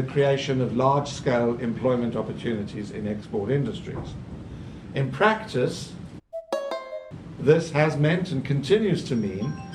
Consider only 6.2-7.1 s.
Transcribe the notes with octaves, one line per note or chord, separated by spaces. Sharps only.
E5
C#5 D#5
C5 E5
D#5